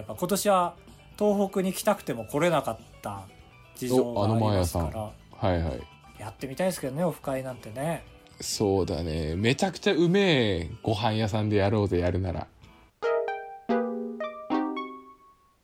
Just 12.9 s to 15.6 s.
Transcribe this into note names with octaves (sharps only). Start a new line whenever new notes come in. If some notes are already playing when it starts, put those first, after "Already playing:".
G#4 A#4 D#5 E5
G5
A#3 G4 G#4 B4
D#5 D6
C4 D#4 F#4 G4
C#6